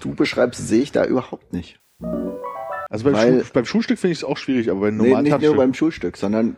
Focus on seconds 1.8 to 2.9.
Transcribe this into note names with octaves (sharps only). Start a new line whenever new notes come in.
C2 F3 A#3 D#5
F#3 A#3 C#4 D4 F#4 D5
B4
C#5 B5 C#6
E5 G5 B5
D5 F#5 E6 A6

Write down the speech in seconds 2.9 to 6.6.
Also beim, weil, Schul beim Schulstück finde ich es auch schwierig, aber beim nee, normalen nicht nur beim Schulstück, sondern